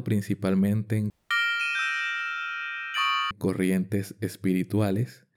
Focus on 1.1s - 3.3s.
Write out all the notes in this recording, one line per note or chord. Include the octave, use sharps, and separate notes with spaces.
D6 F6 A#6 D7 G7
D#7 E7
E6 G6
C#6 D#6 A6 D7 F#7